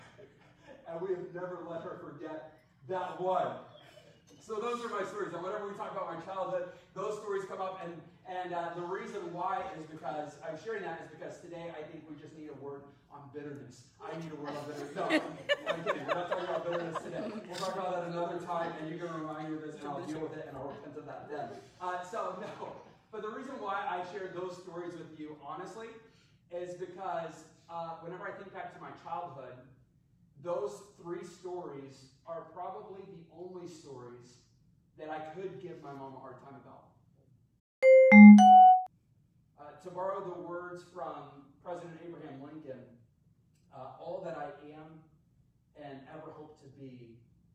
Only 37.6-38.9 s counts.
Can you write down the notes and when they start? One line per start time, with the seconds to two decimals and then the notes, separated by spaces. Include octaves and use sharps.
37.83 C5
38.12 G#3
38.38 F#5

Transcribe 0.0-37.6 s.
and we have never let her forget that one. So those are my stories. And whenever we talk about my childhood, those stories come up. And, and uh, the reason why is because I'm sharing that is because today I think we just need a word on bitterness. I need a word on bitterness. No, I'm, kidding. We're not talking about bitterness today. We'll talk about that another time, and you can remind me of this, and I'll deal with it, and I'll repent of that then. Uh, so, no. But the reason why I shared those stories with you, honestly, is because uh, whenever I think back to my childhood, those three stories are probably the only stories that I could give my mom a hard time about.